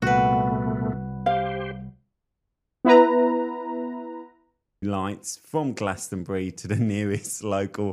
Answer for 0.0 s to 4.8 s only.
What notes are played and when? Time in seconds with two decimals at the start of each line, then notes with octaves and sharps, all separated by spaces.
0.02 C2 A#2 A3 B3 F#4 B4
1.26 G4 C5 F5
2.85 B3 E4 B4 A#5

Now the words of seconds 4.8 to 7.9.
lights from Glastonbury to the nearest local